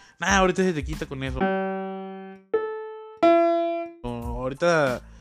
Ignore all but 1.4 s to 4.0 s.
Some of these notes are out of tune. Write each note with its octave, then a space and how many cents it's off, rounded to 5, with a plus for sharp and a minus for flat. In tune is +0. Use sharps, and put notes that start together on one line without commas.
G3 -40
A4 -15
E4 +40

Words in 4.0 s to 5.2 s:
Ahorita